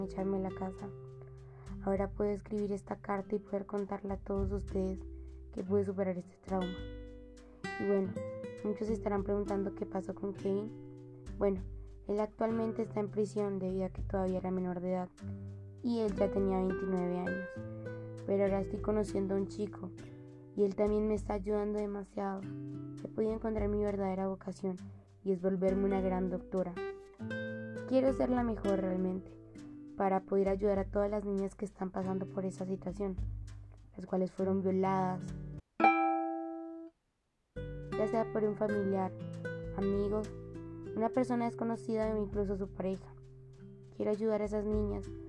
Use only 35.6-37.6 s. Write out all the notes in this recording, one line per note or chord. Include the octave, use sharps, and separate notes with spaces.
E4 G5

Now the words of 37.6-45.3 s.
ya sea por un familiar, amigos, una persona desconocida o incluso su pareja. Quiero ayudar a esas niñas,